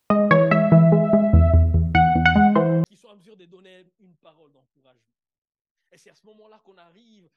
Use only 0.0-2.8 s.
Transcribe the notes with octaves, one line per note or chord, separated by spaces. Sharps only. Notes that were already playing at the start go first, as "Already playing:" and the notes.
G#3 D#5
E3 C#5
G#3 E5
E3
G#3
G#3
E2
E2
E2
E2 F#5
E2
F#5
G#3
E3 C5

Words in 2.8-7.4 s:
qu'il soit en mesure de donner une parole d'encouragement. Et c'est à ce moment-là qu'on arrive